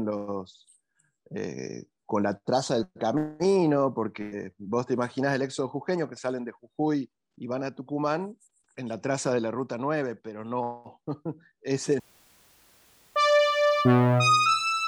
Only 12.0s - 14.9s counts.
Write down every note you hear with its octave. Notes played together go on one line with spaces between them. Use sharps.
D5
B2
D#6
E6